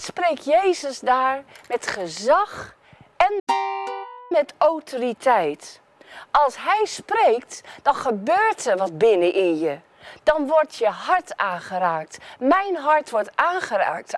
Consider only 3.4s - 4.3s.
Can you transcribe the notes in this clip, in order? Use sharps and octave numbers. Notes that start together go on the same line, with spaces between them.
G4 A#5 C6
B4